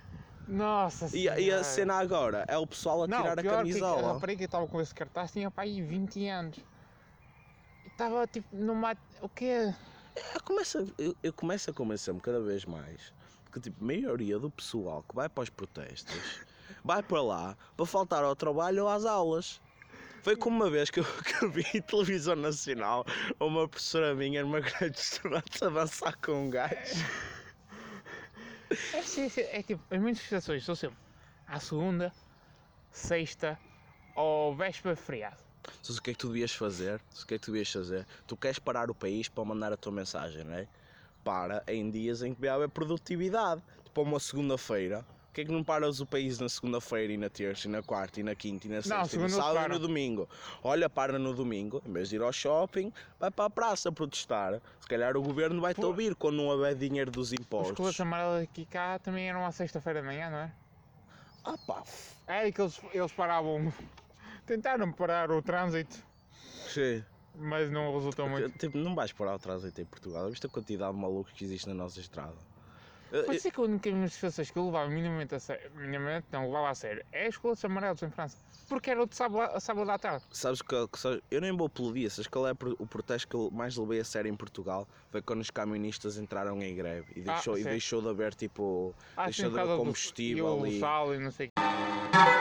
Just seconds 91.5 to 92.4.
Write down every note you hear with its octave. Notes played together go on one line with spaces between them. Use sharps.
G2
F3
B4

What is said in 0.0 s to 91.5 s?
Nossa E, a- e a cena agora é o pessoal a Não, tirar a pior que a camisola. rapariga que estava com esse cartaz tinha para aí 20 anos. Estava tipo numa. O quê? Eu começo, a- eu, eu começo a convencer-me cada vez mais que tipo, a maioria do pessoal que vai para os protestos vai para lá para faltar ao trabalho ou às aulas. Foi como uma vez que eu, que eu vi em televisão nacional uma professora minha numa grande de estudantes a dançar com um gajo. É, sim, é tipo, as manifestações são sempre à segunda, sexta ou véspera de feriado. O que é que tu devias fazer? O que é que tu devias fazer? Tu queres parar o país para mandar a tua mensagem, não é? Para em dias em que haver produtividade. Tipo uma segunda-feira. Porquê é que não paras o país na segunda-feira e na terça e na quarta e na quinta e na sexta e no sábado e param. no domingo? Olha, para no domingo, em vez de ir ao shopping, vai para a praça protestar. Se calhar o governo vai-te Pô. ouvir quando não houver dinheiro dos Os impostos. coletes amarelos aqui cá também eram à sexta-feira de manhã, não é? Ah pá, É que eles, eles paravam. Tentaram parar o trânsito, sim. mas não resultou muito. Tipo, não vais parar o trânsito em Portugal. Viste a quantidade de malucos que existe na nossa estrada? Eu- Pode ser que a única manifestações que eu levava minimamente a sério, minimamente não levava a sério, é os coletes amarelos em França. Porque era o de sábado, sábado à tarde. Sabes que, que sabes- eu nem vou pelo dia, sabes qual é o protesto que eu mais levei a sério em Portugal? Foi quando os camionistas entraram em greve e Ah, deixou, e sim. deixou de haver tipo. Ah, deixou sim, de haver causa do- combustível e o sal e não sei o